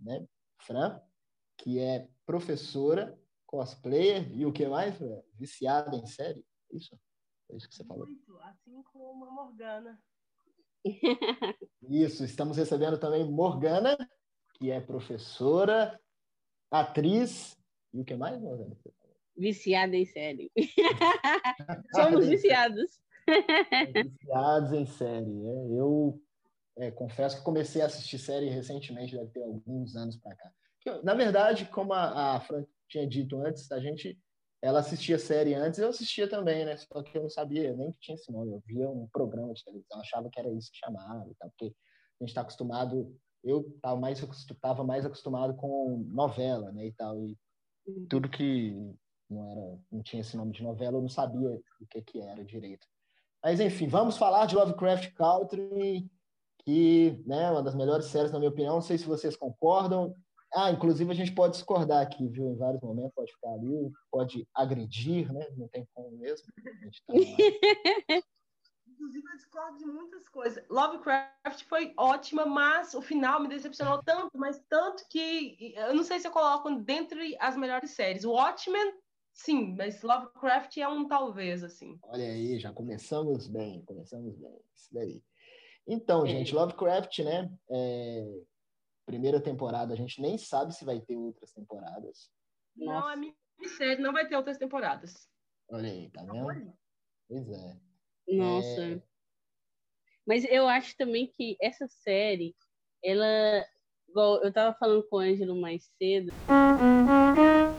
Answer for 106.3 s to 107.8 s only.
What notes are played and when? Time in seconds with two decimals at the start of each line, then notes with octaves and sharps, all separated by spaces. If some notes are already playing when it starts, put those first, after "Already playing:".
106.49 C#4
106.79 B3
107.08 C#4
107.37 D#4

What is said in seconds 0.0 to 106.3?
né? Fran, que é professora, cosplayer e o que mais? Viciada em série? Isso? É isso que você falou? Muito, assim como a Morgana. Isso, estamos recebendo também Morgana, que é professora, atriz e o que mais, Morgana? Viciada em série. Somos viciados. Viciados em série. É, eu é, confesso que comecei a assistir série recentemente, deve ter alguns anos para cá. Na verdade, como a, a Fran tinha dito antes, a gente ela assistia série antes, eu assistia também, né? Só que eu não sabia nem que tinha esse nome. Eu via um programa de televisão, achava que era isso que chamava, tá? porque a gente está acostumado. Eu estava mais, tava mais acostumado com novela, né? E tal. E tudo que não era, não tinha esse nome de novela, eu não sabia o que que era direito. Mas enfim, vamos falar de Lovecraft Country que né, uma das melhores séries, na minha opinião. Não sei se vocês concordam. Ah, inclusive a gente pode discordar aqui, viu? Em vários momentos, pode ficar ali, pode agredir, né? Não tem como mesmo. Tá inclusive, eu discordo de muitas coisas. Lovecraft foi ótima, mas o final me decepcionou tanto, mas tanto que eu não sei se eu coloco dentre as melhores séries. O Watchmen, sim, mas Lovecraft é um talvez, assim. Olha aí, já começamos bem, começamos bem. Isso daí. Então, é. gente, Lovecraft, né? É... Primeira temporada, a gente nem sabe se vai ter outras temporadas. Não, Nossa. a minissérie não vai ter outras temporadas. Olha aí, tá vendo? Pois é. Nossa. É... Mas eu acho também que essa série, ela, igual eu tava falando com o Ângelo mais cedo,